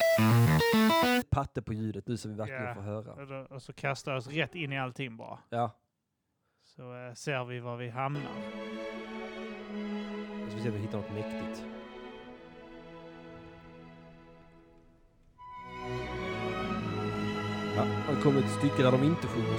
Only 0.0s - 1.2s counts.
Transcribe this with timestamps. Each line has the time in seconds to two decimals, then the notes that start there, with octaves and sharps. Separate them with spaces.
0.01 E5
0.18 A2
0.31 A#2
0.47 D#2
0.60 A#4
0.73 A3
0.90 E4
1.03 B3